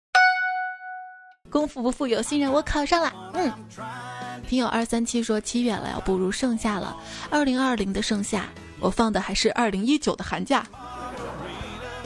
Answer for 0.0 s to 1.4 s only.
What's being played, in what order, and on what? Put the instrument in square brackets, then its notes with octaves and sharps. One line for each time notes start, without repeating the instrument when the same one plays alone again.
[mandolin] F#5